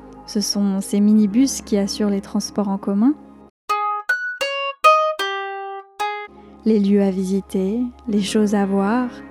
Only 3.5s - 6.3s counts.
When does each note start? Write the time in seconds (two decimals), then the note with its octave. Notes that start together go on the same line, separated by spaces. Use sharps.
3.69 G#4
4.09 F#6
4.41 C#5
4.84 D#5
5.19 G4
6.00 G#4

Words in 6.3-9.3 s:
les lieux à visiter, les choses à voir,